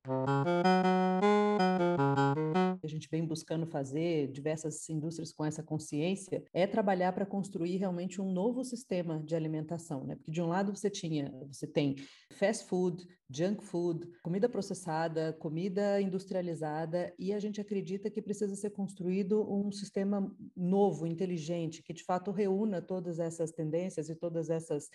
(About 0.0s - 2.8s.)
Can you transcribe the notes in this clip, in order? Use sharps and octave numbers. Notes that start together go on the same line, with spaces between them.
C3
C#3
F3
F#3
F#3
G#3
F#3
F3
C#3
C#3
D#3
F#3